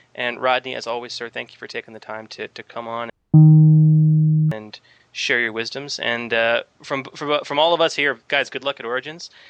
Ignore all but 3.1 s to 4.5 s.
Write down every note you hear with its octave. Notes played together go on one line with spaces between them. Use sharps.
D#3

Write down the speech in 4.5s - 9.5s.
and share your wisdoms. And uh, from, from from all of us here, guys, good luck at Origins.